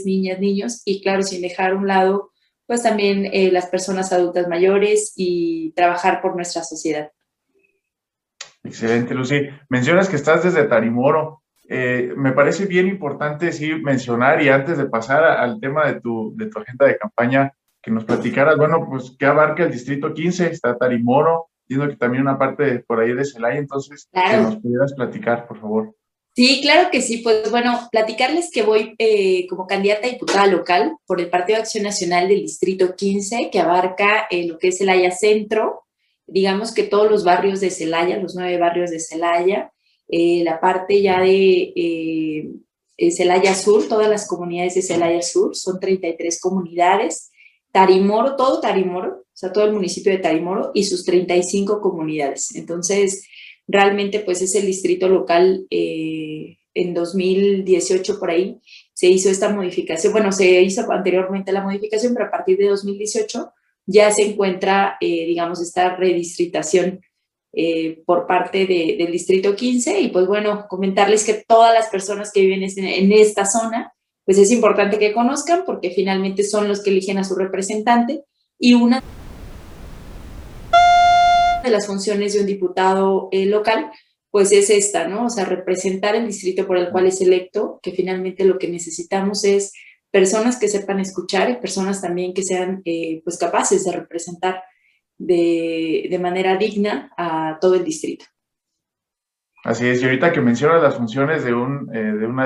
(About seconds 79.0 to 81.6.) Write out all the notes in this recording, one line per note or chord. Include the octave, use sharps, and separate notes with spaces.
F5